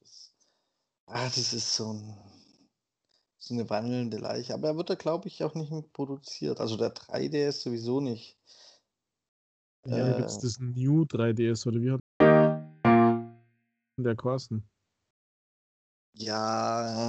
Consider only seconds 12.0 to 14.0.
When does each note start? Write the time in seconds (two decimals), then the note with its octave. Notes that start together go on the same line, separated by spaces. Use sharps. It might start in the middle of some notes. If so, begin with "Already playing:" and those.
12.20 D#3 A#3 D#4 G4
12.85 A#2 A#3 F4